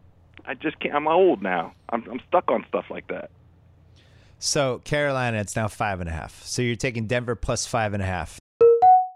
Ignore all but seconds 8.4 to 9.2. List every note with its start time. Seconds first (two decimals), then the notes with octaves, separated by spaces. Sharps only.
8.61 A#4
8.82 F#5